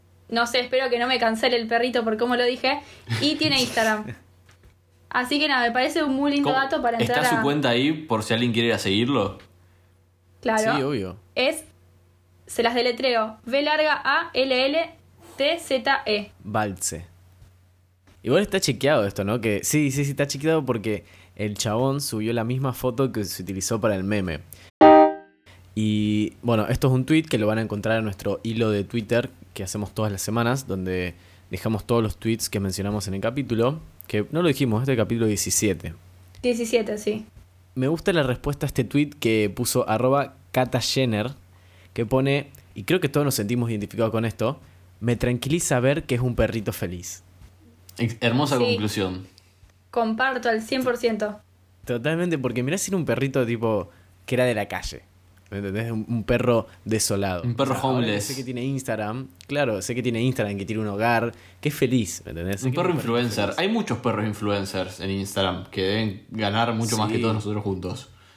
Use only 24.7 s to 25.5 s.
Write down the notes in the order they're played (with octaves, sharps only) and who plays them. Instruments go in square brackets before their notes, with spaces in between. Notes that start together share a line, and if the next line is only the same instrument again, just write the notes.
[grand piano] D#4 G4